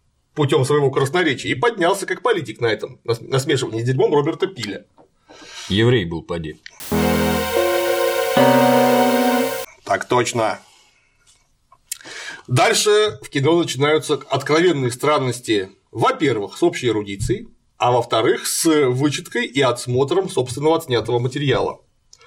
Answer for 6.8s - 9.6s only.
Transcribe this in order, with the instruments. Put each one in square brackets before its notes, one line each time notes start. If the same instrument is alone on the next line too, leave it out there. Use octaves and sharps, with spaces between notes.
[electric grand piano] E2 G#3 [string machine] A#4 C5 F#5
[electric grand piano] F4 [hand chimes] C#5
[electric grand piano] C3 B4 [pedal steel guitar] B3 [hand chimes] C#5 D5 A#5